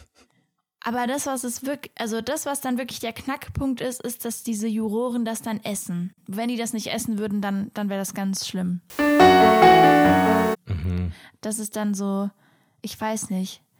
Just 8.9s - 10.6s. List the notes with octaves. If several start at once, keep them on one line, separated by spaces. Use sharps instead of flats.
D4
F#2 F#4 F#5
A3
E3 F#4 F#5
D4
F#2
A3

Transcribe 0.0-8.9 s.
Aber das, was es wirklich, also das, was dann wirklich der Knackpunkt ist, ist, dass diese Juroren das dann essen. Wenn die das nicht essen würden, dann, dann wäre das ganz schlimm.